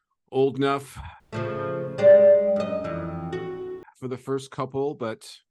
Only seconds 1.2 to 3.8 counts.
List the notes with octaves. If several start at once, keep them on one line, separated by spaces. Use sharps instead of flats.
C#3 F3 A3
G3 G#3 D5
F#2 D#5
F2 E3
F#4